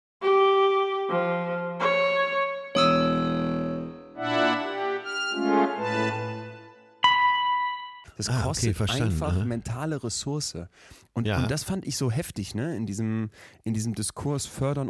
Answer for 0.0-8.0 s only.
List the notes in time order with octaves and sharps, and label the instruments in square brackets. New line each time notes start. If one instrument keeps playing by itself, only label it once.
[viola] G4
F3
C#5
[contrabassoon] E1 [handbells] C#5 D#6 E6
[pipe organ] A#2 D4 E4 D5 E5 F#5
G4
F6
G#3 A3 C#4 F4
A2 B4 A5
[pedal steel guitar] B5